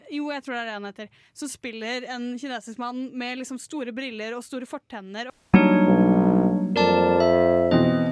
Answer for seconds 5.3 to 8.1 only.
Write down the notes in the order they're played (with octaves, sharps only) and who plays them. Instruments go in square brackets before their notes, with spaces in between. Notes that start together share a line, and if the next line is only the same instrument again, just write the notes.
[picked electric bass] F#3 G3 A#3 [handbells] D4 D#4 C#5
[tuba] B1
[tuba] F2 [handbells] A#4 D5 A5
[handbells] E5
[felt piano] B2 E3 C4 [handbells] D#5